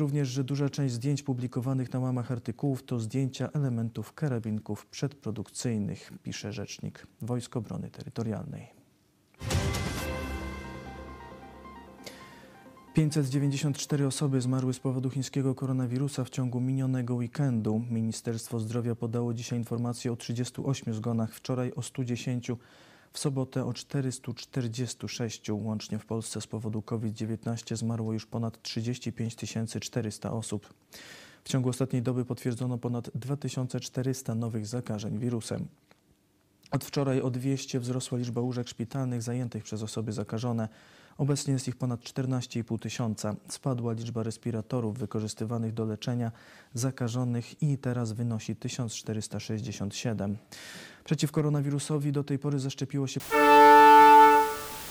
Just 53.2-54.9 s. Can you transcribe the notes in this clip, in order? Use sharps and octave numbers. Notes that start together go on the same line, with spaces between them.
D4 A4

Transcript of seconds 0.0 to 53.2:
również, że duża część zdjęć publikowanych na łamach artykułów to zdjęcia elementów karabinków przedprodukcyjnych, pisze rzecznik Wojsk Obrony Terytorialnej. 594 osoby zmarły z powodu chińskiego koronawirusa w ciągu minionego weekendu. Ministerstwo Zdrowia podało dzisiaj informację o 38 zgonach, wczoraj o 110 w sobotę o 446 łącznie w Polsce z powodu COVID-19 zmarło już ponad 35 400 osób. W ciągu ostatniej doby potwierdzono ponad 2400 nowych zakażeń wirusem. Od wczoraj o 200 wzrosła liczba łóżek szpitalnych zajętych przez osoby zakażone. Obecnie jest ich ponad 14,5 tysiąca. Spadła liczba respiratorów wykorzystywanych do leczenia zakażonych i teraz wynosi 1467. Przeciw koronawirusowi do tej pory zaszczepiło się